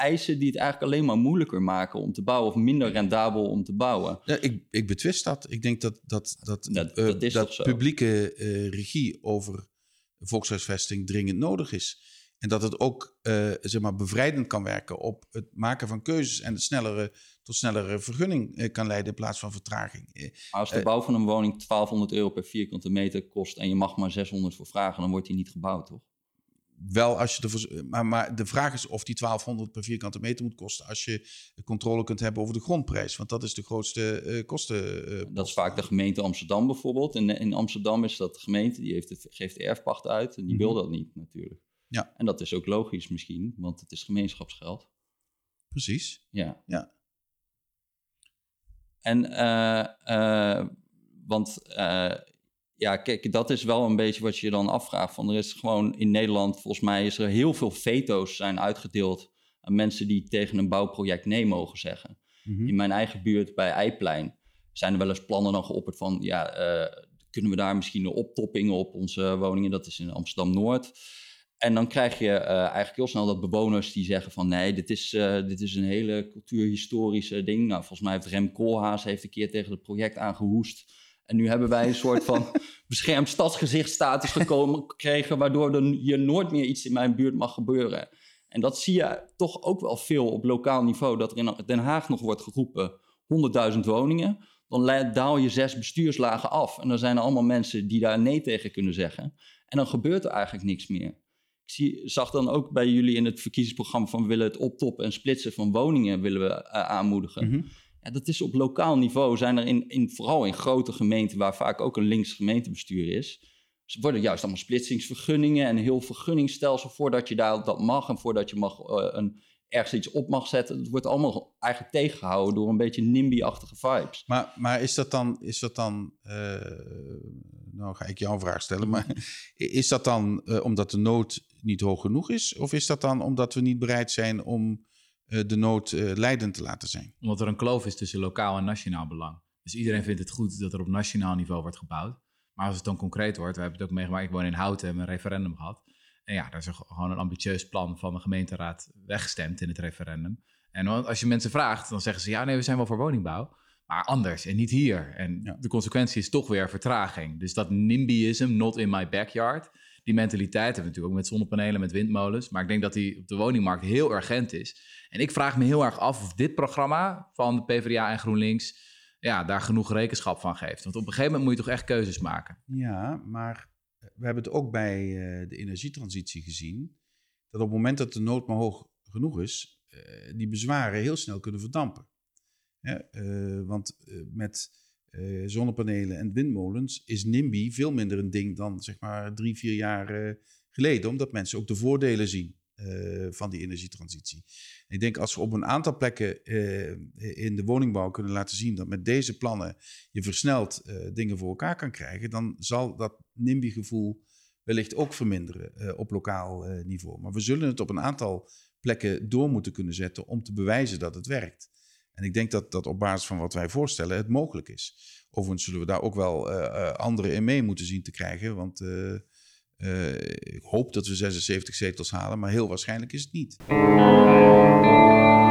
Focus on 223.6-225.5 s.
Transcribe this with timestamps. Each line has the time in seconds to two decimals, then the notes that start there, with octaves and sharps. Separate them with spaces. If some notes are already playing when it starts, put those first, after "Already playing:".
223.71 G#2 D3
223.99 B3
224.27 D3
224.54 D3
224.83 A2 D4
225.11 D4